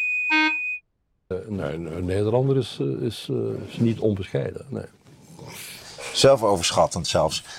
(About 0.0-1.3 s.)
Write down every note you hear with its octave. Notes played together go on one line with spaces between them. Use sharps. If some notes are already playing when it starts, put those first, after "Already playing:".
Already playing: D#7
D#4